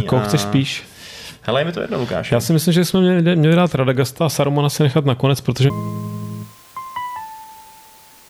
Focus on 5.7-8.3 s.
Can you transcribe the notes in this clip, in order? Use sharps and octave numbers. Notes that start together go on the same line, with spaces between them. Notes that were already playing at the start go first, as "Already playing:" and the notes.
Already playing: A2 E3 G#3 C6
C6
B5
A5